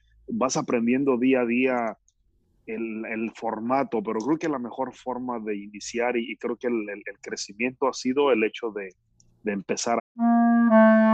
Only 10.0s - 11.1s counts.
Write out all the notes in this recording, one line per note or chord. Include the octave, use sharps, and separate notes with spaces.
A#3
A3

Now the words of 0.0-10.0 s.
vas aprendiendo día a día el, formato, pero creo que la mejor forma de iniciar y, creo que el, crecimiento ha sido el hecho de, empezar